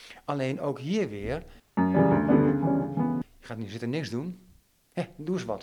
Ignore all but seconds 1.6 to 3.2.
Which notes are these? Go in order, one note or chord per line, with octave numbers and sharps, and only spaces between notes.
F#2
C#3 E3 G3
D2
D3 G3 B3 D4
C#3
E3 G3 C#4
C#3
E3 B3